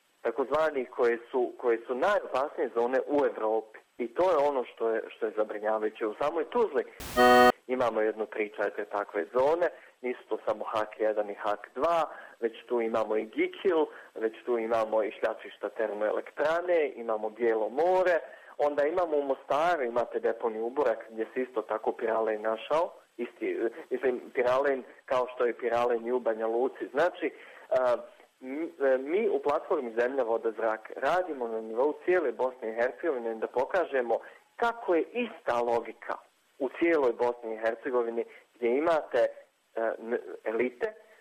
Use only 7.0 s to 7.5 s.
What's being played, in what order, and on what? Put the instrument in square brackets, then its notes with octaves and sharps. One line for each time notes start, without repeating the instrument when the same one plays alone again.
[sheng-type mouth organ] B3 F#4 D#5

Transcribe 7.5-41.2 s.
imamo jedno tri, četiri takve zone, nisu to samo HAK 1 i HAK 2, već tu imamo i Gikil, već tu imamo i šljačišta termoelektrane, imamo Bijelo more, onda imamo u Mostaru, imate deponi uborak gdje se isto tako piralen našao, isti, mislim, piralen kao što je piralen i u Banja Luci. Znači, uh, e, mi u platformi Zemlja, voda, zrak radimo na nivou cijele Bosne i Hercegovine da pokažemo kako je ista logika u cijeloj Bosni i Hercegovini gdje imate e, elite